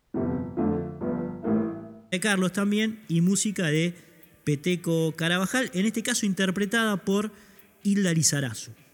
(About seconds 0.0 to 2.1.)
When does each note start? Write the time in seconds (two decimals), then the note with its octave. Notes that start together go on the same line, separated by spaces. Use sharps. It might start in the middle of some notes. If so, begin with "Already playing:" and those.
0.14 G1 F2 C3 G3
0.57 F2 D3 A3 D4 F4
1.01 G1 G2 F3
1.43 A1 A2 G3 A#3 E4